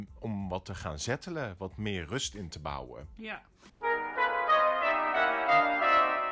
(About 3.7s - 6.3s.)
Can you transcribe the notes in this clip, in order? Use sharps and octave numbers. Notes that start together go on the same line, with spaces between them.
G3 B3 D#4 G#4 A#4
G#3 C#4 F4 A4 B4
C4 F4 C#5 D#5
B3 D#4 G4 D5 E5
A#3 C#4 E4 G4 E5 F#5
G3 A#3 D4 G4 D#5 F5
C4 D#4 F#4 D5 E5